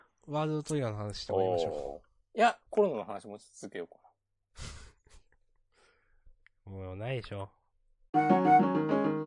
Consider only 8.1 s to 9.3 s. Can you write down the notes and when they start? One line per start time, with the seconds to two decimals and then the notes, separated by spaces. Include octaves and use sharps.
8.14 D#3 F#5
8.29 F#3 C#4
8.45 D#3 F#5
8.59 F#3 C#4
8.75 D#3
8.89 G#3 C#4
9.04 D#3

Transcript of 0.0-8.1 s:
ワールドトリガーの話して終わりましょおーいや、コロナの話も続けようかう。もうないでしょ。